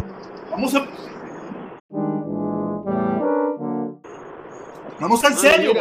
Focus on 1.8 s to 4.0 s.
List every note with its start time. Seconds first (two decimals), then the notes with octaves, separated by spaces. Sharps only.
1.92 D#3 G3 G#3 D4
2.23 A#1 E3 G#3 D4
2.84 E2 A2 E3 G3
3.20 C#4 D4 A#4 B4
3.58 D3 F#3 A#3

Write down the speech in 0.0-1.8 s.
Vamos a.